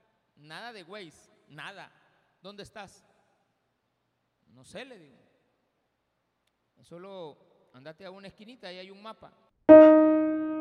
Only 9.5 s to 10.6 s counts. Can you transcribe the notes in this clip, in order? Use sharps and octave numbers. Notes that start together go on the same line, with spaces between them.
D#4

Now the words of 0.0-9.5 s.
Nada de Waze, nada. ¿Dónde estás? No sé, le digo. Solo andate a una esquinita, ahí hay un mapa.